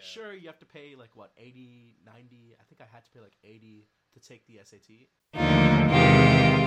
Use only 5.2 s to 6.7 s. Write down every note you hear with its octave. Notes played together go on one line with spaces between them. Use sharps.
D#2 D3 F3 A3 D#4 F4
E2 C3 D#3 G#3 F4 G4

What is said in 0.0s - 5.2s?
sure you have to pay like what 80 90 i think i had to pay like 80 to take the sat